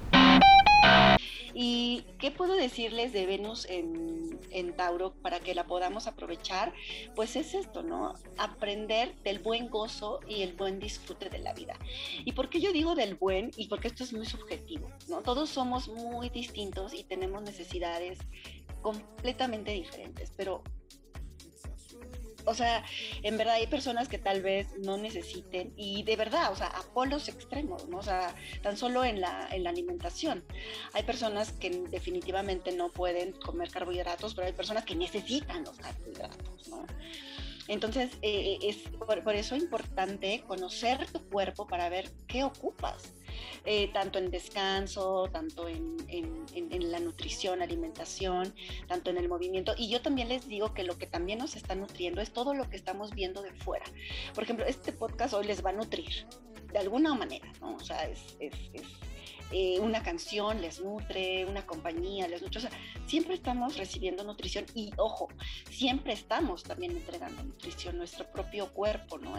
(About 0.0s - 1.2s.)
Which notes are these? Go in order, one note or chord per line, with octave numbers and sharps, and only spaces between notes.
F#3 C4
G5
G#5
C2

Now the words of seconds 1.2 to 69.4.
¿Y qué puedo decirles de Venus en, en, Tauro para que la podamos aprovechar? Pues es esto, ¿no? Aprender del buen gozo y el buen disfrute de la vida. ¿Y por qué yo digo del buen? Y porque esto es muy subjetivo, ¿no? Todos somos muy distintos y tenemos necesidades completamente diferentes, pero o sea, en verdad hay personas que tal vez no necesiten y de verdad, o sea, a polos extremos, ¿no? O sea, tan solo en la, en la alimentación. Hay personas que definitivamente no pueden comer carbohidratos, pero hay personas que necesitan los carbohidratos, ¿no? Entonces, eh, es por, por, eso importante conocer tu cuerpo para ver qué ocupas. Eh, tanto en descanso, tanto en, en, la nutrición, alimentación, tanto en el movimiento. Y yo también les digo que lo que también nos está nutriendo es todo lo que estamos viendo de fuera. Por ejemplo, este podcast hoy les va a nutrir de alguna manera, ¿no? O sea, es, es, eh, una canción les nutre, una compañía les nutre, o sea, siempre estamos recibiendo nutrición y ojo, siempre estamos también entregando nutrición, nuestro propio cuerpo, ¿no?